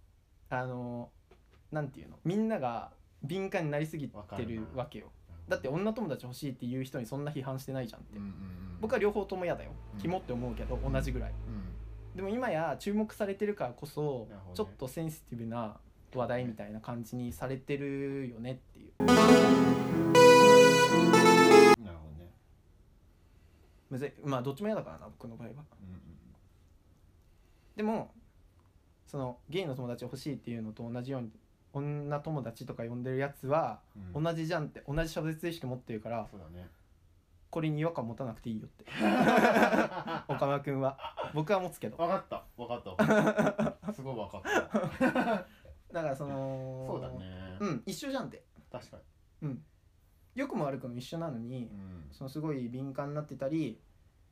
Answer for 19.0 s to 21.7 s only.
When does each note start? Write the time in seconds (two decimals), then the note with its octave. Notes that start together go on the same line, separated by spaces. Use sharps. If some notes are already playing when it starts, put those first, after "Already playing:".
Already playing: F2 C3 G#3 C4 G#4
19.08 B3
19.17 F2 A3
19.29 B3
19.40 C3 G#3 C4 G#4
19.66 C3
19.91 E3 G#3 C4 E4
20.15 C3 B4
20.40 E3 G#3 C4 E4
20.65 C3
20.89 F3 A3 E4
21.13 C3 A4
21.25 A4
21.38 F3 A3 E4 A4
21.51 G#4